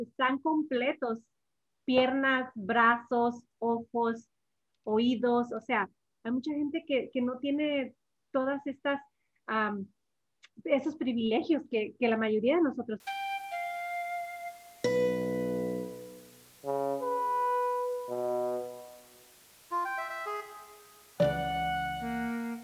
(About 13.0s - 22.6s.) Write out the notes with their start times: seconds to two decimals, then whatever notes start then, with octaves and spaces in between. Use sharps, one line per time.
13.07 G5
13.51 F5
14.84 B1 B4
16.65 C#3
17.01 B4
18.09 B2
19.71 F4
19.85 G5
19.98 E5
20.10 E5
20.26 G#4
21.20 C#2 C#3 E3 D5 F#5
22.00 A#3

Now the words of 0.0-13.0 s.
están completos. Piernas, brazos, ojos, oídos, o sea, hay mucha gente que, no tiene todas estas esos privilegios que, la mayoría de nosotros